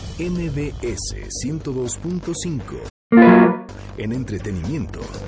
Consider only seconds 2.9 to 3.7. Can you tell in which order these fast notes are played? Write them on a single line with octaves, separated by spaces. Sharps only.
A#3 F4 B4 F#3